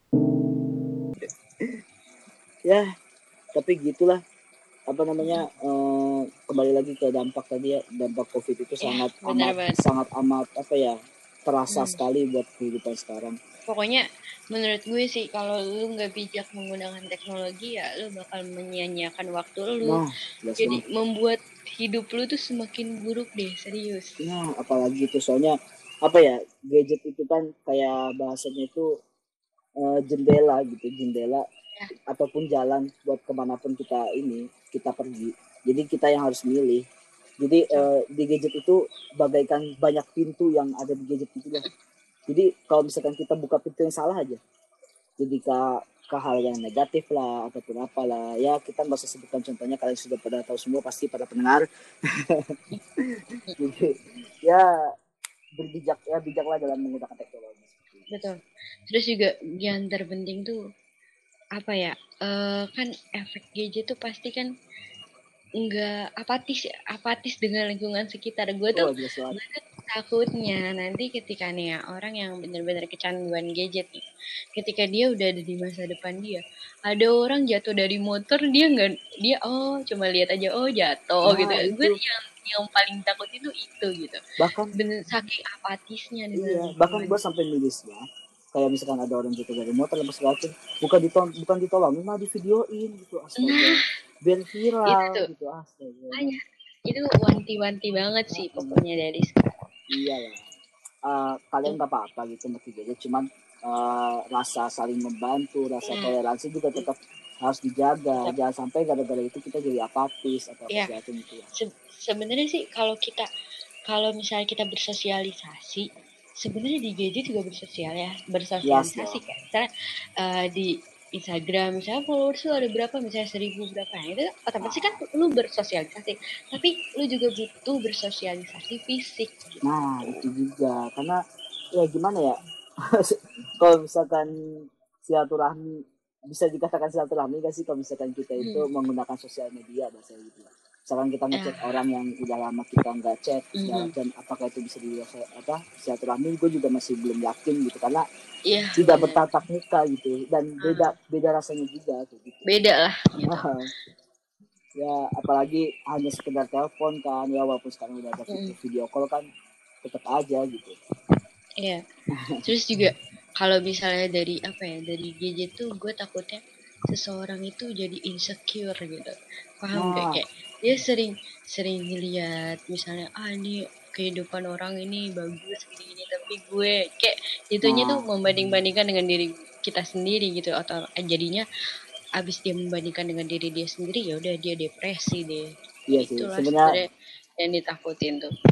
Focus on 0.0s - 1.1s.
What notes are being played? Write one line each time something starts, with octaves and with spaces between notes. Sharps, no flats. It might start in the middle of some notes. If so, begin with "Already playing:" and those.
C3 D#3 A3 D4